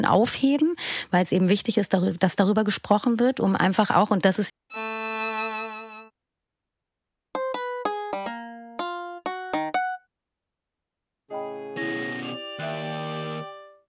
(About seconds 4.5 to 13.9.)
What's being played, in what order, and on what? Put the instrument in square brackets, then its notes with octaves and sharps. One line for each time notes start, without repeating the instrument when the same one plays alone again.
[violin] A3 E6
[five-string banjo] C5
B4
G#4
G3
A#3
F4
F#4
D#3
F#5
[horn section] A2 C#3 G#4 [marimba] D#5 G5 B5
[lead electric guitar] B2 C#4 [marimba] E4 [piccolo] A#6
[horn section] G4 D5 [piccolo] F7
[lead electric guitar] D#2 [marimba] E5 F#6 [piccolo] G5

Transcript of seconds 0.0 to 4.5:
aufheben, weil es eben wichtig ist, dass darüber gesprochen wird, um einfach auch, und das ist